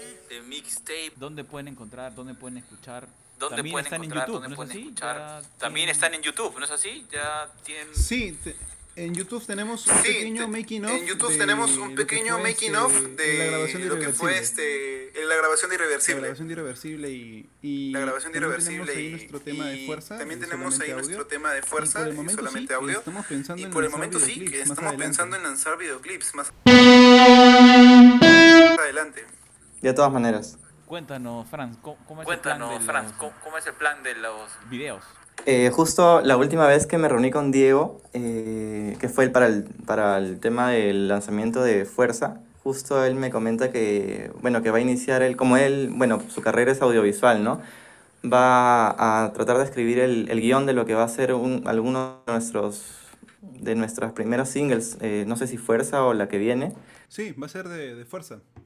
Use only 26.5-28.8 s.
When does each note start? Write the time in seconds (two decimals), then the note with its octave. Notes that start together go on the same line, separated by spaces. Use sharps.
26.67 B3
28.22 E4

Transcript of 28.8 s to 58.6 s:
adelante. De todas maneras. Cuéntanos, Franz, ¿cómo, cómo es Cuéntanos, el plan de Franz, los ¿cómo, cómo es el plan de los... videos? Eh, justo la última vez que me reuní con Diego, eh, que fue para, el, para el tema del lanzamiento de Fuerza, justo él me comenta que, bueno, que va a iniciar él, como él, bueno, su carrera es audiovisual, ¿no? Va a tratar de escribir el, el guion de lo que va a ser un, alguno de nuestros, de nuestros primeros singles, eh, no sé si Fuerza o la que viene. Sí, va a ser de fuerza.